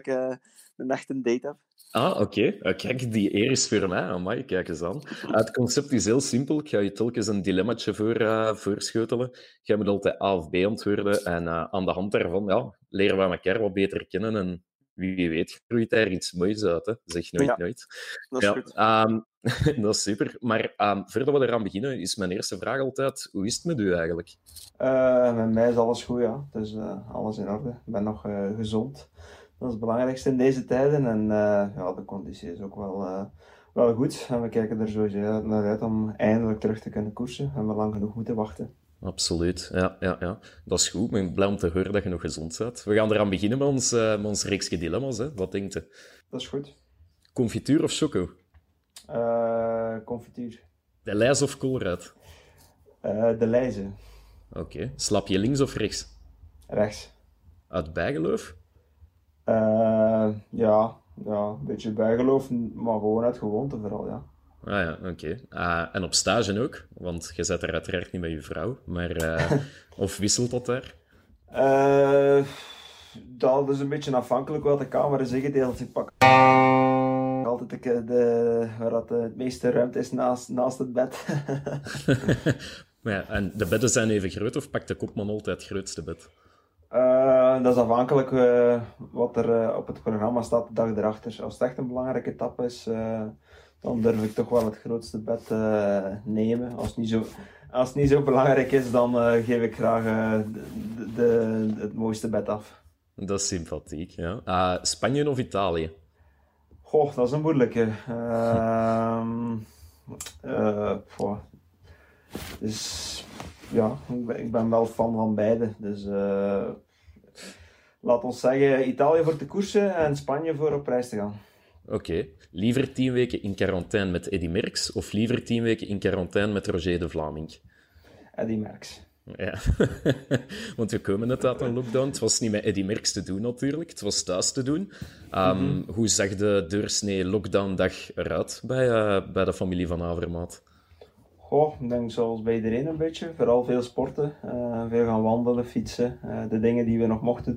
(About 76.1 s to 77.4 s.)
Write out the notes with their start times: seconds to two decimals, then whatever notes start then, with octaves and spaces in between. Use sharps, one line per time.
76.21 C3